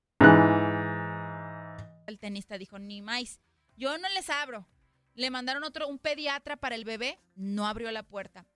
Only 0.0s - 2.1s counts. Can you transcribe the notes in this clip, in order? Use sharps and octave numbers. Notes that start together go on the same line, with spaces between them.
G#2 E3 F#6